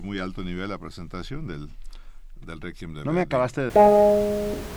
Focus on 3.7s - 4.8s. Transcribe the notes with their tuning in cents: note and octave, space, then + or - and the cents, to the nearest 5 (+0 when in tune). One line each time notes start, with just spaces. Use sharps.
G#3 -5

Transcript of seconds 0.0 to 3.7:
muy alto nivel la presentación del, del Requiem de No me Verdi. acabaste de